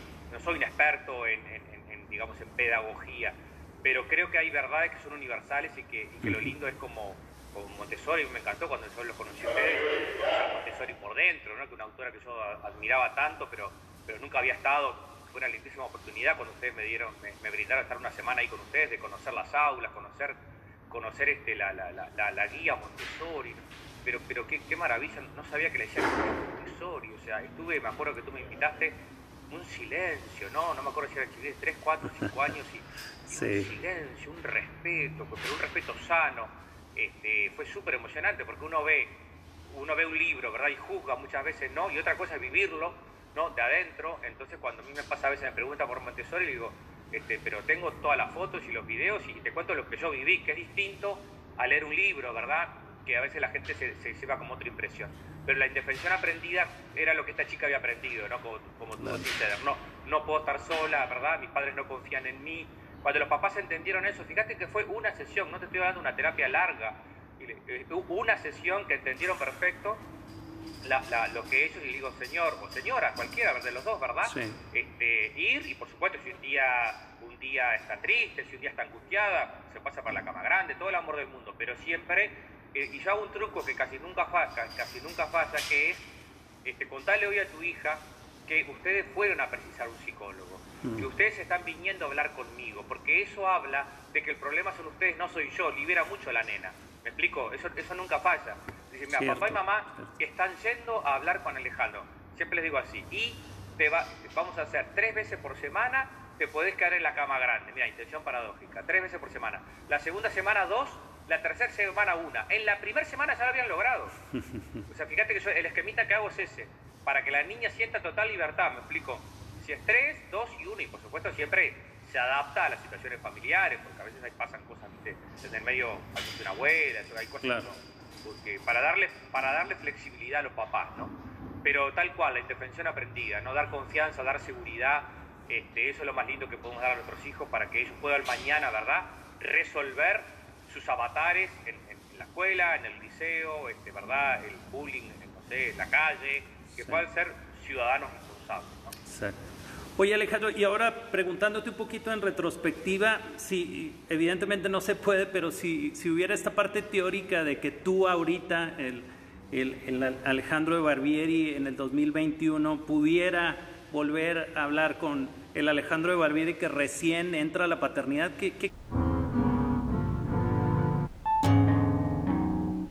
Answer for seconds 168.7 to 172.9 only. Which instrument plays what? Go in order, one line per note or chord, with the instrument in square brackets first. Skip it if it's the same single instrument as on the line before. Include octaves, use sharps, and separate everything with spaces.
[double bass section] G1 E2 A2 C#3 C4
G1 C2 G#2 C#3 A#3 B3
B1 G2 A#2 D3 F3 A3
G1 D#2 A#2 D3 F3 B3
[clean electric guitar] A5
[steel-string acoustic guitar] E2 G#2 C#3 [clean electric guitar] C#4
[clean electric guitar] D3 C#4 D#5
F#3 C#4 D#4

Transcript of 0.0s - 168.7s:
no soy un experto en digamos, en pedagogía, pero creo que hay verdades que son universales y que, lo lindo es como, como, Montessori, me encantó cuando yo lo conocí a ustedes, Montessori por dentro, ¿no? que una autora que yo admiraba tanto, pero, pero nunca había estado, fue una lindísima oportunidad cuando ustedes me dieron, me, brindaron estar una semana ahí con ustedes, de conocer las aulas, conocer, conocer este, la, la, la, la guía Montessori, pero, pero qué, qué, maravilla, no sabía que le decían Montessori, o sea, estuve, me acuerdo que tú me invitaste, un silencio, ¿no? No me acuerdo si era de 3, 4, 5 años y, un silencio, un respeto, pero un respeto sano. Este, fue súper emocionante porque uno ve, uno ve un libro, ¿verdad? Y juzga muchas veces, ¿no? Y otra cosa es vivirlo, ¿no? De adentro. Entonces cuando a mí me pasa a veces me pregunta por Montessori, digo, este, pero tengo todas las fotos y los videos y te cuento lo que yo viví, que es distinto a leer un libro, ¿verdad? Que a veces la gente se, se lleva como otra impresión pero la indefensión aprendida era lo que esta chica había aprendido, ¿no? Como, como tú no, no puedo estar sola, ¿verdad? Mis padres no confían en mí. Cuando los papás entendieron eso, fíjate que fue una sesión, no te estoy hablando de una terapia larga, eh, una sesión que entendieron perfecto lo que ellos, y digo, señor o señora, cualquiera de los dos, ¿verdad? Este, ir, y por supuesto, si un día, un día está triste, si un día está angustiada, se pasa para la cama grande, todo el amor del mundo, pero siempre y yo hago un truco que casi nunca falla, casi nunca falla, que es este, contarle hoy a tu hija que ustedes fueron a precisar un psicólogo. Que ustedes están viniendo a hablar conmigo, porque eso habla de que el problema son ustedes, no soy yo, libera mucho a la nena. ¿Me explico? Eso, eso nunca falla. Dicen, mira, papá y mamá están yendo a hablar con Alejandro. Siempre les digo así. Y te va, vamos a hacer tres veces por semana, te podés quedar en la cama grande. Mira, intención paradójica. Tres veces por semana. La segunda semana, dos la tercera semana una. En la primera semana ya lo habían logrado. O sea, fíjate que yo, el esquemita que hago es ese, para que la niña sienta total libertad, me explico. Si es tres, dos y uno, y por supuesto siempre se adapta a las situaciones familiares, porque a veces ahí pasan cosas, ¿viste? desde el medio de una abuela, hay cosas porque para darle, para darle flexibilidad a los papás, ¿no? Pero tal cual, la indefensión aprendida, no dar confianza, dar seguridad, este, eso es lo más lindo que podemos dar a nuestros hijos para que ellos puedan mañana, ¿verdad?, resolver sus avatares en, la escuela, en el liceo, este, ¿verdad? El bullying, no sé, en la calle, que puedan ser ciudadanos responsables. Exacto. Oye Alejandro, y ahora preguntándote un poquito en retrospectiva, si evidentemente no se puede, pero si, si hubiera esta parte teórica de que tú ahorita, el, el, Alejandro de Barbieri en el 2021, pudiera volver a hablar con el Alejandro de Barbieri que recién entra a la paternidad, ¿qué,